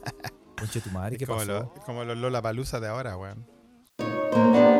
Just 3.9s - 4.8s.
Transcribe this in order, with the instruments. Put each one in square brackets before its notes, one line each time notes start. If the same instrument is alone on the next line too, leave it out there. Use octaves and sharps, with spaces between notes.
[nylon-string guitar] D#4 C#5
A#3 C5
B3 D4 D#4 G4